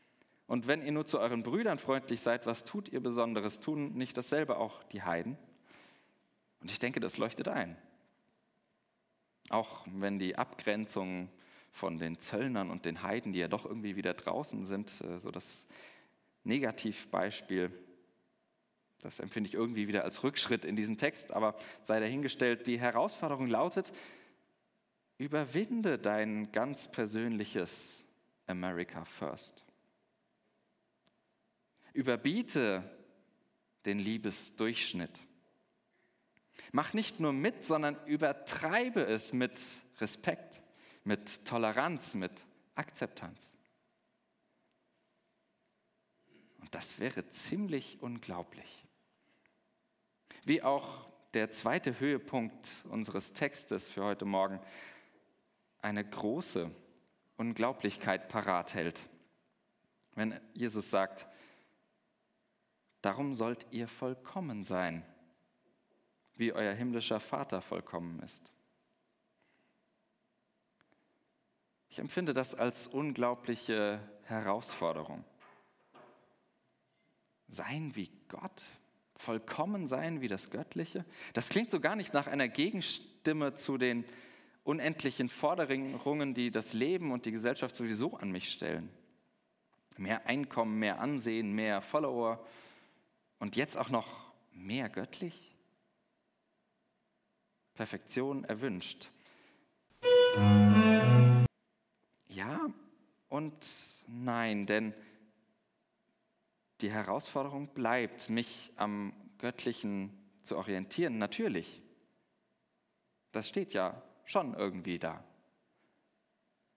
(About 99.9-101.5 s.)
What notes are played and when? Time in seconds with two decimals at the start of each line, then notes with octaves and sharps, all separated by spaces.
100.04 B4
100.38 G#2
100.73 A3
101.03 B2